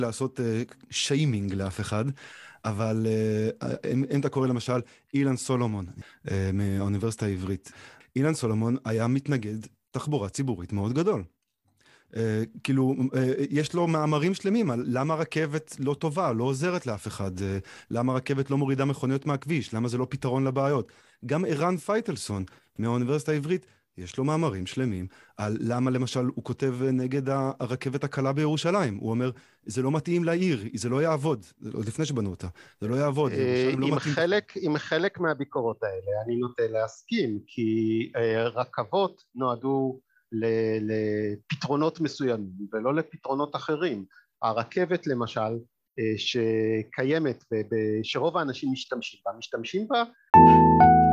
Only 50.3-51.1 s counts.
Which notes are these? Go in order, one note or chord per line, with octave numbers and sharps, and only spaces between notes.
E2 E3 A3 F#4 A5
F#5